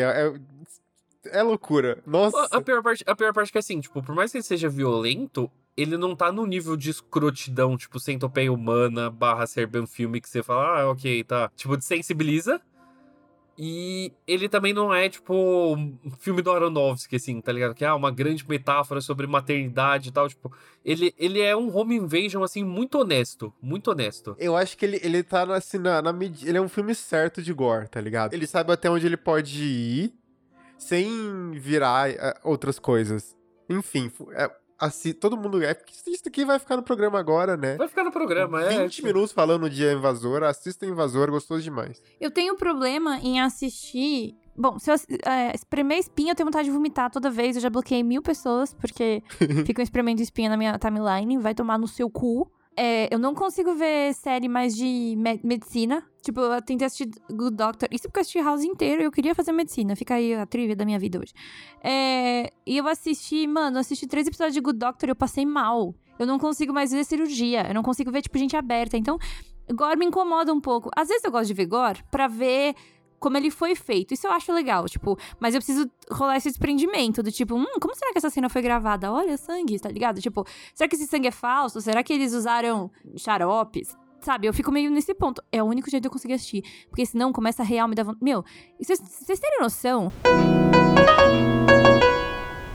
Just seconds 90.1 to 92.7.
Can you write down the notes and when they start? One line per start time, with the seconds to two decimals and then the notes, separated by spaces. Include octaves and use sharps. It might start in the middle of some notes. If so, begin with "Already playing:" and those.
90.25 D#3 F#3 B3 E4 B4
90.73 B4
90.96 C#5
91.07 D#5
91.18 B2 A#3 E4 C#5
91.68 C#5
91.85 C#5
92.01 B4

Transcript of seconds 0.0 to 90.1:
É, é loucura. Nossa. A, a, pior parte, a pior parte é que, assim, tipo, por mais que ele seja violento, ele não tá no nível de escrotidão, tipo, centopeia humana barra Serbian filme que você fala, ah, ok, tá. Tipo, desensibiliza. E ele também não é, tipo, um filme do Aronofsky, assim, tá ligado? Que é ah, uma grande metáfora sobre maternidade e tal. Tipo, ele, ele é um home invasion, assim, muito honesto. Muito honesto. Eu acho que ele, ele tá, assim, na, na Ele é um filme certo de gore, tá ligado? Ele sabe até onde ele pode ir sem virar uh, outras coisas. Enfim, é, assim, todo mundo. É, isso aqui vai ficar no programa agora, né? Vai ficar no programa, 20 é. 20 minutos falando de Invasor, assista Invasor, gostoso demais. Eu tenho problema em assistir. Bom, se eu é, espremer espinha, eu tenho vontade de vomitar toda vez. Eu já bloqueei mil pessoas, porque ficam espremendo espinha na minha timeline. Vai tomar no seu cu. É, eu não consigo ver série mais de me medicina. Tipo, eu tentei assistir Good Doctor. Isso porque eu assisti House inteiro e eu queria fazer medicina. Fica aí a trivia da minha vida hoje. É, e eu assisti, mano, eu assisti três episódios de Good Doctor e eu passei mal. Eu não consigo mais ver cirurgia. Eu não consigo ver, tipo, gente aberta. Então, gore me incomoda um pouco. Às vezes eu gosto de ver gore pra ver como ele foi feito. Isso eu acho legal, tipo, mas eu preciso rolar esse desprendimento do tipo, hum, como será que essa cena foi gravada? Olha sangue, tá ligado? Tipo, será que esse sangue é falso? Será que eles usaram xaropes? Sabe, eu fico meio nesse ponto. É o único jeito de eu conseguir assistir. Porque senão começa a real me dar vontade. Meu, vocês terem noção?